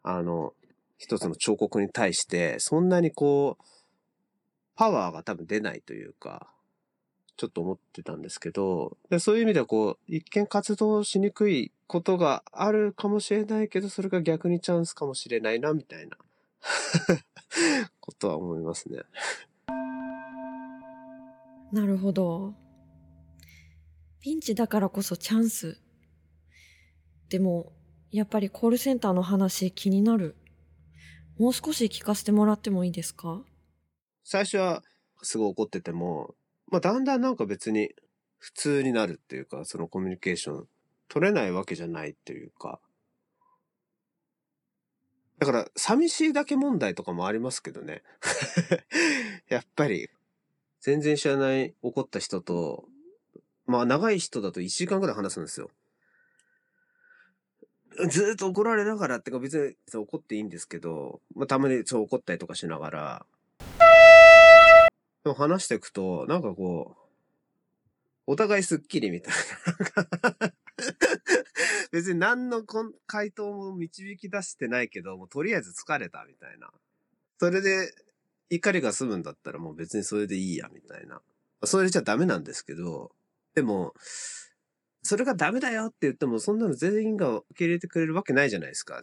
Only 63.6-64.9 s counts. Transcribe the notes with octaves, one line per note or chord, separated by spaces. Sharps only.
E5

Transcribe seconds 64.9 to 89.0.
でも話していくと、なんかこう、お互いスッキリみたいな。別に何のこん回答も導き出してないけど、もうとりあえず疲れたみたいな。それで怒りが済むんだったらもう別にそれでいいやみたいな。それじゃダメなんですけど、でも、それがダメだよって言っても、そんなの全員が受け入れてくれるわけないじゃないですか。